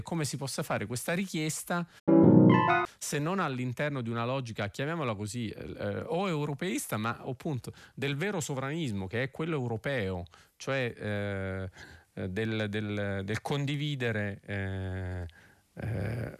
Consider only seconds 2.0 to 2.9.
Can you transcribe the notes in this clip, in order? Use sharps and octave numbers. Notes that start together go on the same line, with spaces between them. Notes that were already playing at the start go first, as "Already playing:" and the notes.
E3 G3 C#4 E4
G#2 B2 D#3 F3 F#3
A5 B5 C6
F4 F5 F#5 D#6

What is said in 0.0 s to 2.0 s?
come si possa fare questa richiesta